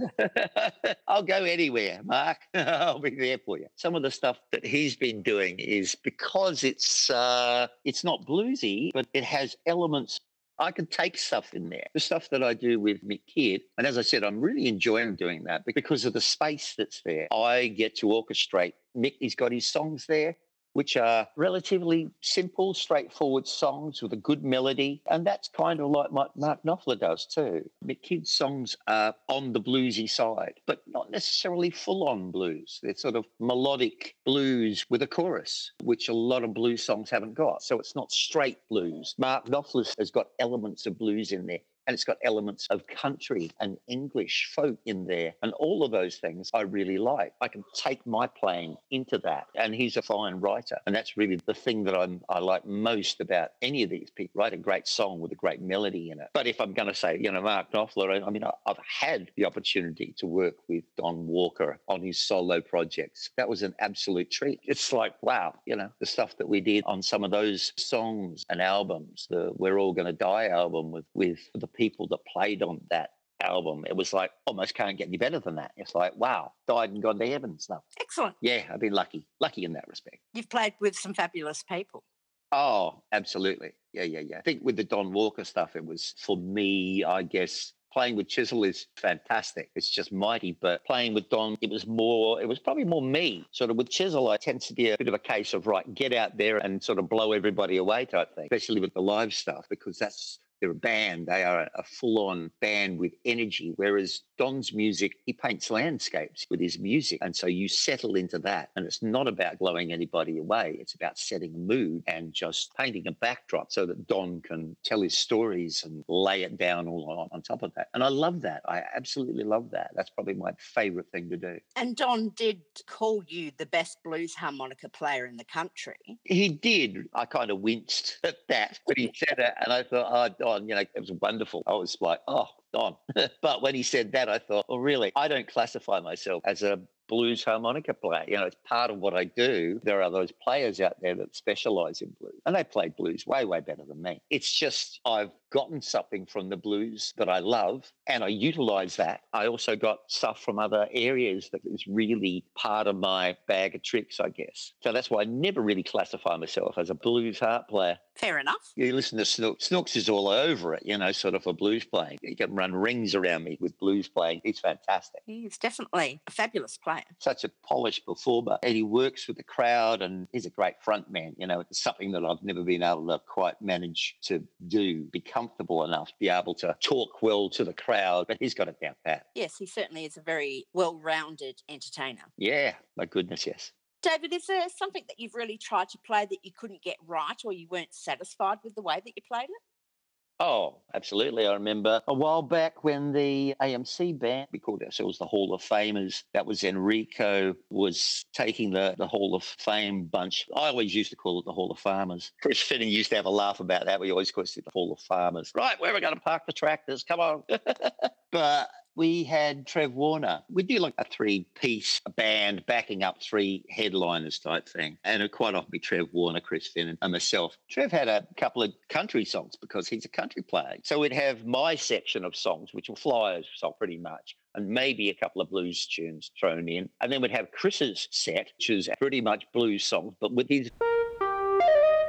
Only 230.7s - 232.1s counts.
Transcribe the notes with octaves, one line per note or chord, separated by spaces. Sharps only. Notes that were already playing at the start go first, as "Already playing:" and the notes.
A#4
G4
F5
D#5
D5
D#5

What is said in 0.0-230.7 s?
I'll go anywhere, Mark. I'll be there for you. Some of the stuff that he's been doing is because it's uh, it's not bluesy, but it has elements I can take stuff in there. The stuff that I do with Mick Kidd. And as I said, I'm really enjoying doing that because of the space that's there. I get to orchestrate. Mick, he's got his songs there which are relatively simple, straightforward songs with a good melody. And that's kind of like what Mark Knopfler does too. Mick Kidd's songs are on the bluesy side, but not necessarily full on blues. They're sort of melodic blues with a chorus, which a lot of blues songs haven't got. So it's not straight blues. Mark Knopfler has got elements of blues in there and it's got elements of country and English folk in there. And all of those things I really like. I can take my playing into that. And he's a fine writer. And that's really the thing that I'm, I like most about any of these people. Write a great song with a great melody in it. But if I'm going to say, you know, Mark Knopfler, I mean, I've had the opportunity to work with Don Walker on his solo projects. That was an absolute treat. It's like, wow, you know, the stuff that we did on some of those songs and albums, the We're All Gonna Die album with, with the people that played on that album, it was like almost can't get any better than that. It's like, wow, died and gone to heaven stuff. Excellent. Yeah, I've been lucky, lucky in that respect. You've played with some fabulous people. Oh, absolutely. Yeah, yeah, yeah. I think with the Don Walker stuff, it was for me, I guess, playing with Chisel is fantastic. It's just mighty. But playing with Don, it was more, it was probably more me. Sort of with Chisel, I tends to be a bit of a case of, right, get out there and sort of blow everybody away type thing, especially with the live stuff, because that's they're a band. They are a full on band with energy. Whereas Don's music, he paints landscapes with his music. And so you settle into that. And it's not about blowing anybody away. It's about setting a mood and just painting a backdrop so that Don can tell his stories and lay it down all on, on top of that. And I love that. I absolutely love that. That's probably my favorite thing to do. And Don did call you the best blues harmonica player in the country. He did. I kind of winced at that, but he said it. And I thought, oh, Don, you know, it was wonderful. I was like, oh, Don. but when he said that, I thought, well, really, I don't classify myself as a blues harmonica player. You know, it's part of what I do. There are those players out there that specialize in blues, and they play blues way, way better than me. It's just I've gotten something from the blues that I love, and I utilize that. I also got stuff from other areas that is really part of my bag of tricks, I guess. So that's why I never really classify myself as a blues harp player. Fair enough. You listen to Snooks. Snooks is all over it, you know, sort of for blues playing. He can run rings around me with blues playing. He's fantastic. He's definitely a fabulous player. Such a polished performer. And he works with the crowd and he's a great front man. You know, it's something that I've never been able to quite manage to do, be comfortable enough to be able to talk well to the crowd, but he's got it down pat. Yes, he certainly is a very well rounded entertainer. Yeah, my goodness, yes. David, is there something that you've really tried to play that you couldn't get right or you weren't satisfied with the way that you played it? Oh, absolutely. I remember a while back when the AMC band, we called ourselves the Hall of Famers, that was Enrico, was taking the, the Hall of Fame bunch. I always used to call it the Hall of Farmers. Chris Finnen used to have a laugh about that. We always called it the Hall of Farmers. Right, where are we going to park the tractors? Come on. but we had Trev Warner. We do like a three piece band backing up three headliners type thing. And it quite often be Trev Warner, Chris Finn, and myself. Trev had a couple of country songs because he's a country player. So we'd have my section of songs, which were flyers song pretty much and maybe a couple of blues tunes thrown in. And then we'd have Chris's set, which is pretty much blues songs, but with his